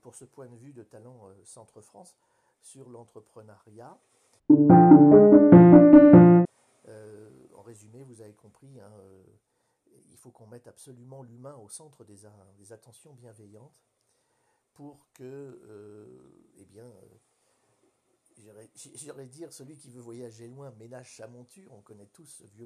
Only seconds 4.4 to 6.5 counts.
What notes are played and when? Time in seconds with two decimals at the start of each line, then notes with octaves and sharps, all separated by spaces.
4.50 D3
4.69 F3 G5
4.91 D3
5.11 G#3
5.32 D4
5.52 F3
5.72 D4
5.93 D4
6.13 F3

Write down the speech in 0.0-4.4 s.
pour ce point de vue de Talent Centre-France sur l'entrepreneuriat.